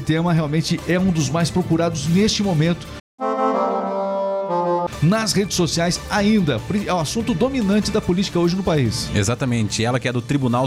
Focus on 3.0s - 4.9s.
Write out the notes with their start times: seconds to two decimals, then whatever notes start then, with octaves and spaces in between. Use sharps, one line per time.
3.20 A3 C4
3.36 A3 C4
3.53 G3 A#3
3.69 G3
3.84 G3
4.48 F3
4.64 F3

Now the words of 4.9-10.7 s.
nas redes sociais ainda. É o assunto dominante da política hoje no país. Exatamente. Ela, que é do Tribunal